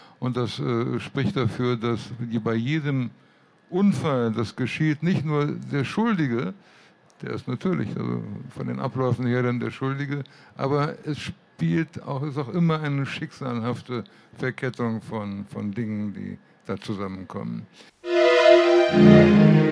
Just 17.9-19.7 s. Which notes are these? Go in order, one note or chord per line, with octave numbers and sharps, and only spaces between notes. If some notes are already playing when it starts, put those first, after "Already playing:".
F4 B4 D#5 E5
G5
F2 D3 G#3 F4 D#5
D#3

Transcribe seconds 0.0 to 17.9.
Und das äh, spricht dafür, dass bei jedem Unfall, das geschieht, nicht nur der Schuldige, der ist natürlich also von den Abläufen her dann der Schuldige, aber es spielt auch, ist auch immer eine schicksalhafte Verkettung von, von Dingen, die da zusammenkommen.